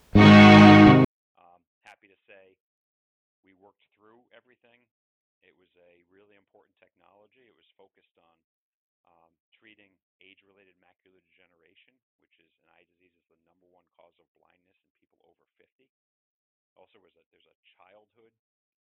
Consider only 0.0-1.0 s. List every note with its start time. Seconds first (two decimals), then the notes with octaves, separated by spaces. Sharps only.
0.15 G#2 D#3 G#3 D#4 F#4
0.86 C3